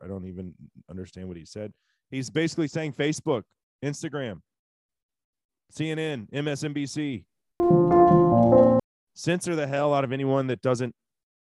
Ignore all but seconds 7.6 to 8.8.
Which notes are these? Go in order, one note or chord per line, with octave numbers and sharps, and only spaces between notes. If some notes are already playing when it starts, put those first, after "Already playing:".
Already playing: F4
F3
F4
F3
A#2
C4